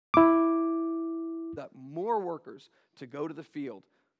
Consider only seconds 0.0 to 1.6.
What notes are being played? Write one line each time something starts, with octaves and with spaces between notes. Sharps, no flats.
E4 D6